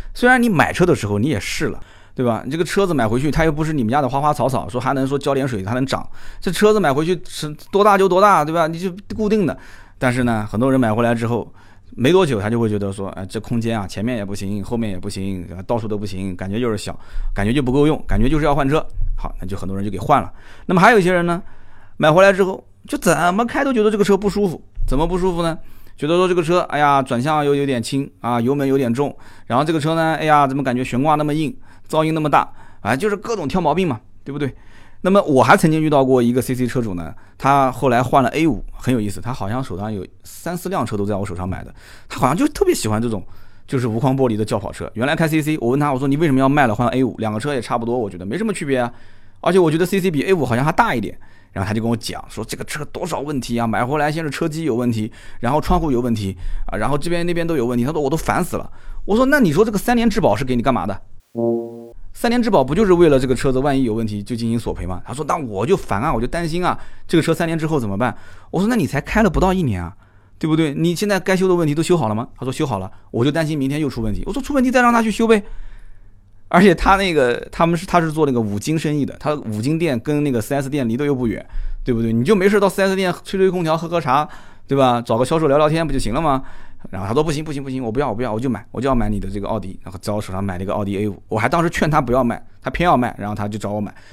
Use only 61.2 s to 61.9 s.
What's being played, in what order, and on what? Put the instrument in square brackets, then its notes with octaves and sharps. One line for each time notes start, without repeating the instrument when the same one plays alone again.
[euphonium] A#2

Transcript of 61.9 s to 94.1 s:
三年质保不就是为了这个车子万一有问题就进行索赔吗？他说那我就烦啊，我就担心啊，这个车三年之后怎么办？我说那你才开了不到一年啊，对不对？你现在该修的问题都修好了吗？他说修好了，我就担心明天又出问题。我说出问题再让他去修呗。而且他那个他们是他是做那个五金生意的，他五金店跟那个 4S 店离得又不远，对不对？你就没事到 4S 店吹吹空调、喝喝茶，对吧？找个销售聊聊天不就行了吗？然后他说不行不行不行，我不要我不要，我就买我就要买你的这个奥迪，然后在我手上买了一个奥迪 A 五，我还当时劝他不要卖，他偏要卖，然后他就找我买，